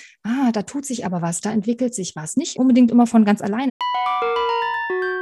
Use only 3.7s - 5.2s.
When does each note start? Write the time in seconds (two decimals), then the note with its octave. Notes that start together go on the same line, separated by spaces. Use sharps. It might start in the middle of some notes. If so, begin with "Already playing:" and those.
3.81 B5
3.94 F#5
4.06 D6
4.22 A#4
4.36 B5
4.49 A#5
4.62 A6
4.74 A6
4.90 F#4
5.02 G6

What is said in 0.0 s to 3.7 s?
ah, da tut sich aber was, da entwickelt sich was. Nicht unbedingt immer von ganz alleine.